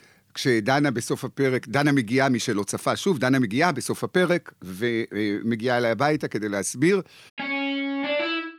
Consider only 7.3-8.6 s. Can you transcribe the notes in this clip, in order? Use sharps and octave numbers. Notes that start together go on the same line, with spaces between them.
C#4
D4
E4